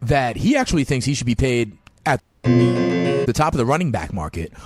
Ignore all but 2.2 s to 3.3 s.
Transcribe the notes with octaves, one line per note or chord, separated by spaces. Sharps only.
F2 B2
F#3
F2
F2
C#3